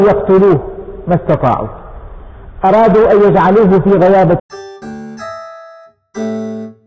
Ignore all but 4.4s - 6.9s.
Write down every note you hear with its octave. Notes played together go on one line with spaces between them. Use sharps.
G4 D5 A5
D2 D4 G5
D#5 E5 G#5 A5
A2 A3 D4 G4 B5